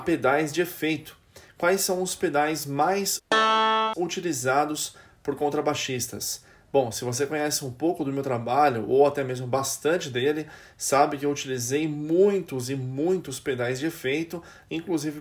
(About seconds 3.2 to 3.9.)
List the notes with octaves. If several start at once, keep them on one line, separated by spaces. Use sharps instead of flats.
A3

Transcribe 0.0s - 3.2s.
pedais de efeito. Quais são os pedais mais